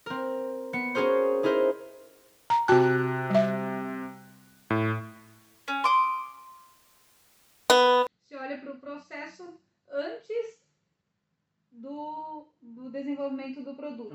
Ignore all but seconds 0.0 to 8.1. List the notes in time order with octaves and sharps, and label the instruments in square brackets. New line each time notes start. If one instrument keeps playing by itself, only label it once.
[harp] C4 A#4
B3 C#7
C#4 F#4 G#4 A#4 C5
D#4 E4 G#4 A#4 C5
[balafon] A#5
[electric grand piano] C3 F#6 [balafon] F#4 G5 A5
[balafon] G3 E5
[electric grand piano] A2
[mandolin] C#4
C6 D6 D#6
[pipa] B3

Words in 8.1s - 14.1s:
se olha para o processo antes do, do desenvolvimento do produto.